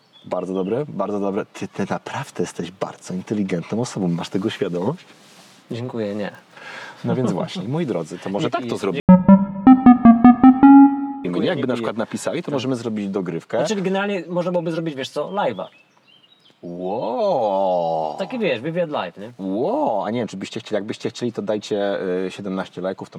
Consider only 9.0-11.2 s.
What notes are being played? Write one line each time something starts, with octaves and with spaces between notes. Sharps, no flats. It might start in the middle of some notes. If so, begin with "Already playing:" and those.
F#3
G3
C4
B3
A#3
B3
C4
C#4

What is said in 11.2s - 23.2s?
dziękuję? Jakby nie na piję. przykład napisali, to możemy zrobić dogrywkę. Znaczy generalnie można byłoby zrobić, wiesz co, live'a. Wow. Taki wiesz, wywiad live, nie? Wow, a nie wiem, czy byście chcieli, jakbyście chcieli, to dajcie y, 17 lajków, to